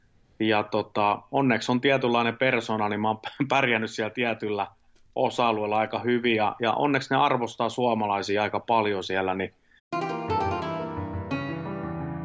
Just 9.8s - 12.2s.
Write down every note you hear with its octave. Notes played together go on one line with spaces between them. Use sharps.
E3 F4
G4
A#3 F4
G2 A4
G2 G4
F4
E3 E4
A#3
G2
G2
C#3 C#4
E3
G3
E2
C#3